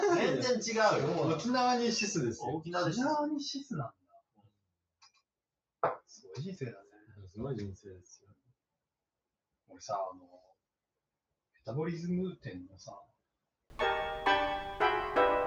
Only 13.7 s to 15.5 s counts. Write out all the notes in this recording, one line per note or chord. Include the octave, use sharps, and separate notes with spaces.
G4 A#4 D#5 A5 C#6
D4 G4 G5 A5 B5 C#6
F4 F#4 G#4 E5 G5 B5
D4 F4 G4 B4 D#5 E5